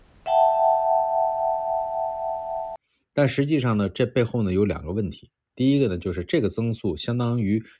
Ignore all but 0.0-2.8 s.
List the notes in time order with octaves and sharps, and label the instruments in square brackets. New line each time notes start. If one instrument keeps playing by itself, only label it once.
[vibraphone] E5 F#5 G5 A5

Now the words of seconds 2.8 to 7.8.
但实际上呢，这背后呢有两个问题。第一个呢，就是这个增速相当于